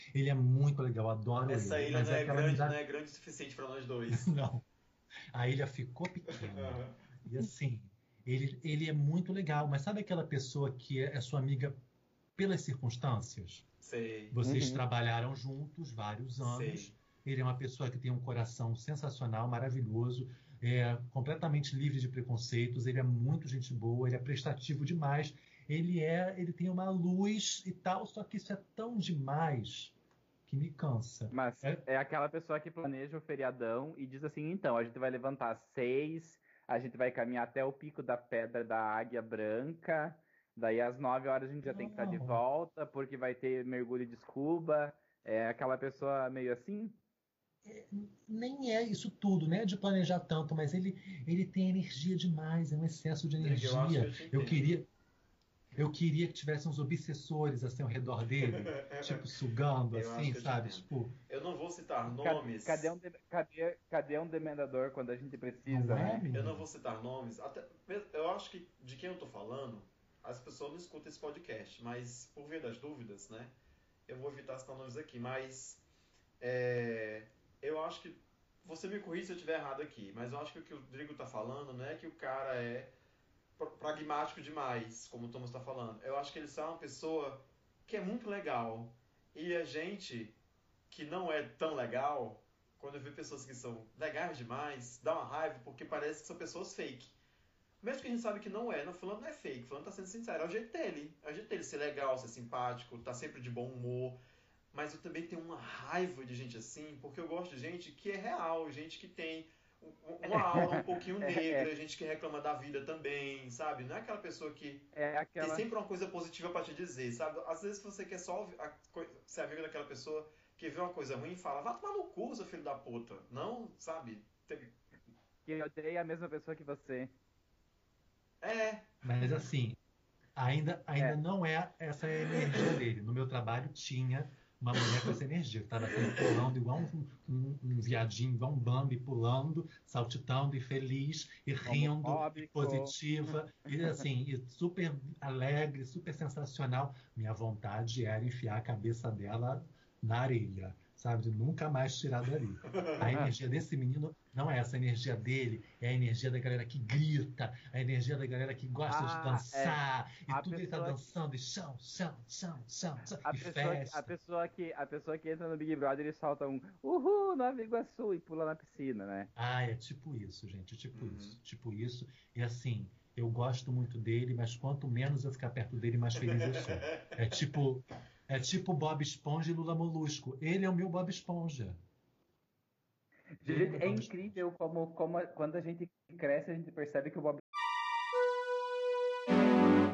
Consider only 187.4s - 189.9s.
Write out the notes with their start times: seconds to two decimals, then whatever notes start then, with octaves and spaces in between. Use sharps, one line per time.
187.53 A#5 B5 D6
188.12 B4
189.26 G2 F#3 G#3 B3 D4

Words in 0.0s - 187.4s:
Ele é muito legal, adoro Essa ele. ilha não é, é grande, não é grande o suficiente para nós dois. não. A ilha ficou pequena. e assim, ele, ele é muito legal, mas sabe aquela pessoa que é, é sua amiga pelas circunstâncias? Sei. Vocês uhum. trabalharam juntos vários anos. Sei. Ele é uma pessoa que tem um coração sensacional, maravilhoso, é completamente livre de preconceitos, ele é muito gente boa, ele é prestativo demais ele é, ele tem uma luz e tal, só que isso é tão demais que me cansa. Mas é, é aquela pessoa que planeja o feriadão e diz assim, então, a gente vai levantar às seis, a gente vai caminhar até o pico da pedra da Águia Branca, daí às nove horas a gente já Não. tem que estar de volta, porque vai ter mergulho de escuba. É aquela pessoa meio assim? É, nem é isso tudo, né? De planejar tanto, mas ele, ele tem energia demais, é um excesso de energia. Eu, eu queria, eu queria que tivesse uns obsessores assim ao redor dele, tipo sugando, eu assim, sabe? Tipo. Eu não vou citar nomes. Cadê um, de... cadê, cadê um demandador quando a gente precisa? Não é, né? eu não vou citar nomes. Até, eu acho que de quem eu tô falando, as pessoas não escutam esse podcast, mas por via das dúvidas, né? Eu vou evitar citar nomes aqui, mas é, eu acho que você me corrija se eu estiver errado aqui, mas eu acho que o que o Rodrigo tá falando não é que o cara é pragmático demais, como o Thomas está falando. Eu acho que ele é uma pessoa que é muito legal. E a gente que não é tão legal, quando vê pessoas que são legais demais, dá uma raiva porque parece que são pessoas fake. Mesmo que a gente sabe que não é, não falando não é fake, falando tá sendo sincero, é o jeito dele. É o jeito dele ser legal, ser simpático, tá sempre de bom humor. Mas eu também tenho uma raiva de gente assim, porque eu gosto de gente que é real, gente que tem uma aula um pouquinho é, negra, é. gente que reclama da vida também, sabe? Não é aquela pessoa que é aquela... tem sempre uma coisa positiva para te dizer, sabe? Às vezes você quer só a, ser amigo daquela pessoa que vê uma coisa ruim e fala, vá tomar no cu, seu filho da puta. Não, sabe? Que eu odeio a mesma pessoa que você. É. Mas assim, ainda, ainda é. não é essa energia dele. No meu trabalho tinha uma mulher com essa energia, que estava assim, pulando igual um, um, um, viadinho, igual um Bambi, pulando, saltitando e feliz, e rindo, e positiva, e assim, e super alegre, super sensacional. Minha vontade era enfiar a cabeça dela na areia sabe? De nunca mais tirar dali. A energia desse menino não é essa a energia dele, é a energia da galera que grita, a energia da galera que gosta ah, de dançar, é. e a tudo ele tá dançando, e chão, chão, chão, chão, chão a e pessoa, festa. A pessoa, que, a pessoa que entra no Big Brother, ele solta um uhul, Nova Iguaçu, e pula na piscina, né? Ah, é tipo isso, gente, tipo uhum. isso, tipo isso, e assim... Eu gosto muito dele, mas quanto menos eu ficar perto dele, mais feliz eu sou. É tipo, é tipo Bob Esponja e Lula Molusco. Ele é o meu Bob Esponja. Gente, é incrível como, como quando a gente cresce, a gente percebe que o Bob